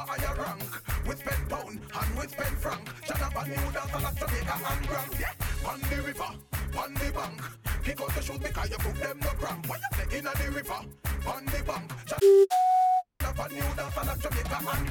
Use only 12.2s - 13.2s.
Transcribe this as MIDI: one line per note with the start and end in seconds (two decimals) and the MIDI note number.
12.22 12.43 67
12.51 12.98 78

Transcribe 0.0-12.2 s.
higher rank. We spend pound and we spend franc. New dance and Jamaica and Grand. Yeah, on the river, on the bank. Kick out the shoes because you put them no cramp. What you say in the river, on the bank.